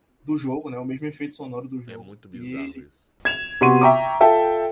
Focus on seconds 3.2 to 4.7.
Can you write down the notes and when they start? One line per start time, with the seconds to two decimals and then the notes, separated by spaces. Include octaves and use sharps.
3.25 G#6 E7 F7
3.61 C3 B3 F#4 C6 C#6 D#7
3.81 E5 G5 A#5 C#6 D6
4.20 F4 A4 E5 G5 A5